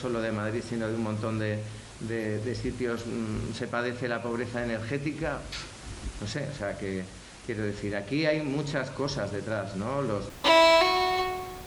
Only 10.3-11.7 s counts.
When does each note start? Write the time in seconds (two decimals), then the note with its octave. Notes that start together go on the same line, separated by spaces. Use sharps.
10.44 E4
10.81 F#4